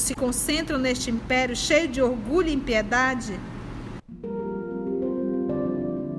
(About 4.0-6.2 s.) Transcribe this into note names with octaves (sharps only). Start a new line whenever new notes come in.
F3 A#3
G3 A#4
C4 F4 G4
G3
C4 F4
G3 G4
C4 F4 C5
G3
C4 F4
D3 D5
F3 A#3 E4
D3
F3 A#3 E4